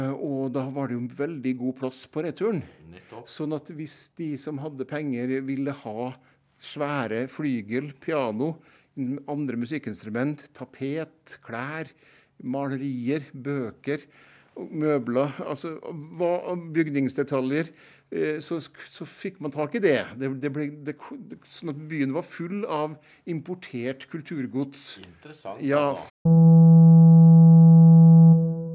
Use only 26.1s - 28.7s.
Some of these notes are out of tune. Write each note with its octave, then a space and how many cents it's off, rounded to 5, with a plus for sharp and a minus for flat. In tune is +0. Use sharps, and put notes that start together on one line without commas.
E3 -5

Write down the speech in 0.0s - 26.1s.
og da var det jo veldig god plass på returen. Nettopp. Sånn at hvis de som hadde penger, ville ha svære flygel, piano, andre musikkinstrument, tapet, klær, malerier, bøker, møbler, altså bygningsdetaljer, så, så fikk man tak i det. det, det, ble, det. Sånn at byen var full av importert kulturgods. Interessant, Ja, altså.